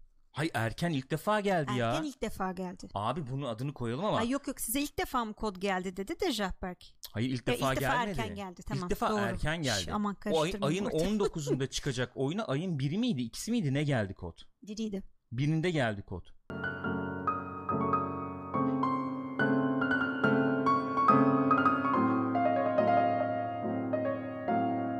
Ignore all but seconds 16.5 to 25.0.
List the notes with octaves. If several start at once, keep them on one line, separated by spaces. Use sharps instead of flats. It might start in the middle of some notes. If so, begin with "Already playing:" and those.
Already playing: F#2 C#3 A3 F6
F#6
F#2 C#3 A3 F6
D#6
F#2 C#3 A3 D#6
C#6
D#6
C#3 A3 C4 C#6
C6
C#3 A3 C4 F#6
F6
F#6
F6
C#3 A3 C4 F6
C#6
C#6
C#3 A3 C4 D#6
D#6
F6
D#6
C#6
A2 F#3 C4 C6
F5
D#5
C#5
D#5
A2 F#3 C4 D#5
F5
D#5
D#5
A2 F#3 C4
D#5
C#5
A2 F#3 C4 F5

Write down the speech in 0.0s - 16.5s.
Hayır erken ilk defa geldi ya. Erken ilk defa geldi. Abi bunun adını koyalım ama. Ay yok yok size ilk defa mı kod geldi dedi de Jahberk. Hayır ilk Ya defa ilk defa gelmedi. erken geldi, tamam, İlk defa doğru. erken geldi. Şş, aman o ay- ayın karıştırmayın 19'unda çıkacak oyuna ayın biri miydi ikisi miydi ne geldi kod? Diriydi. Birinde geldi kod.